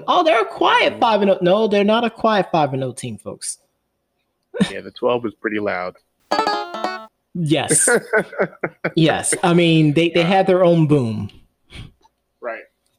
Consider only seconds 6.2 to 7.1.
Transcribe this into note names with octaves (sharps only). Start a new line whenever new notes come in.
D4 G#4
A4
G#4
F4
A3
F#4